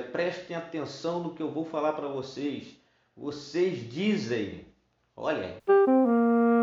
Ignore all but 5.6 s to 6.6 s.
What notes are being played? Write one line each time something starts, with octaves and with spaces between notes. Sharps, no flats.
G4
C4
A#3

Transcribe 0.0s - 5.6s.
prestem atenção no que eu vou falar para vocês. Vocês dizem, olha,